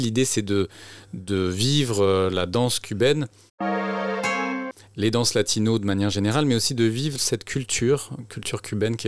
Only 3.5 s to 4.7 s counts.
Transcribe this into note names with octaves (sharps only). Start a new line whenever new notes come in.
G3 A4 A#4 C5 C#5 D#5 F5
A#3 C4 C5 C#5 G#5 E6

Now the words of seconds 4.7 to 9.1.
les danses latino de manière générale, mais aussi de vivre cette culture, culture cubaine qui